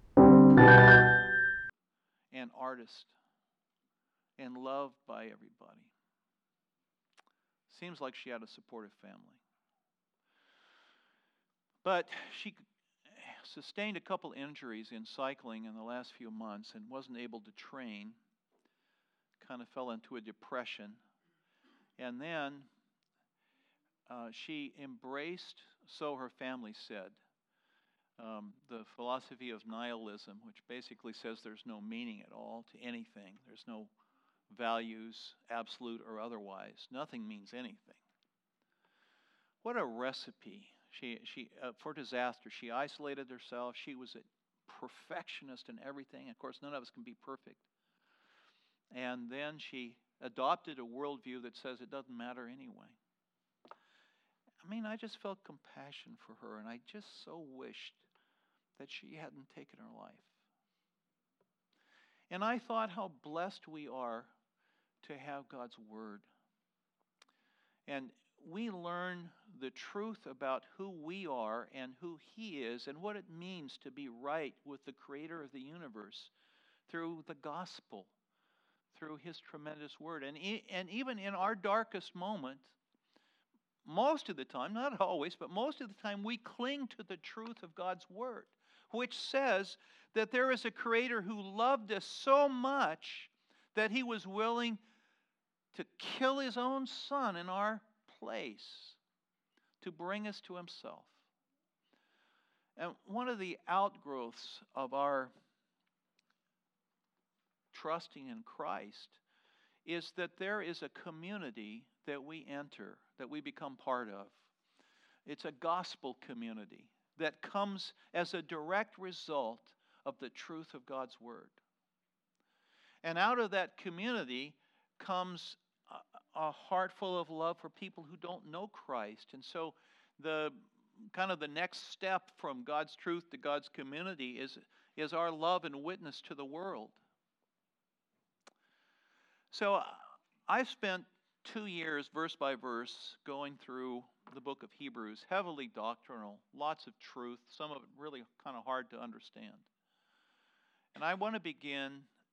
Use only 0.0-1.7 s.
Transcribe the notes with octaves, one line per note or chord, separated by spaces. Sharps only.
D3 G3 C4
B2 G3 B3 A6
G6
A6
G6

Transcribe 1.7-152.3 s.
and artist and loved by everybody. Seems like she had a supportive family. But she sustained a couple injuries in cycling in the last few months and wasn't able to train. Kind of fell into a depression. And then uh, she embraced, so her family said, um, the philosophy of nihilism, which basically says there's no meaning at all to anything. There's no values, absolute or otherwise. Nothing means anything. What a recipe she, she, uh, for disaster. She isolated herself. She was a perfectionist in everything. Of course, none of us can be perfect. And then she adopted a worldview that says it doesn't matter anyway. I mean, I just felt compassion for her, and I just so wished that she hadn't taken her life. And I thought how blessed we are to have God's Word. And we learn the truth about who we are and who He is and what it means to be right with the Creator of the universe through the gospel, through His tremendous Word. And, and even in our darkest moment, most of the time, not always, but most of the time, we cling to the truth of God's Word, which says that there is a Creator who loved us so much that He was willing to kill His own Son in our place to bring us to Himself. And one of the outgrowths of our trusting in Christ is that there is a community that we enter, that we become part of. It's a gospel community that comes as a direct result of the truth of God's Word. And out of that community comes a heart full of love for people who don't know Christ. And so the kind of the next step from God's truth to God's community is, is our love and witness to the world. So uh, I've spent two years, verse by verse, going through the book of Hebrews, heavily doctrinal, lots of truth, some of it really kind of hard to understand. And I want to begin